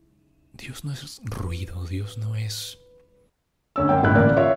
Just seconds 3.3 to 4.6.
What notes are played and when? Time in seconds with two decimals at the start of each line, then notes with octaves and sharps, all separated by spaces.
3.76 D2 C#4 E6
3.89 F#2 G5
4.02 G1 F#2 A2 E4 E5 F#6
4.15 A1 A#3 A#4 D5
4.36 F4 C#5 E5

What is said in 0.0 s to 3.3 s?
Dios no es ruido, Dios no es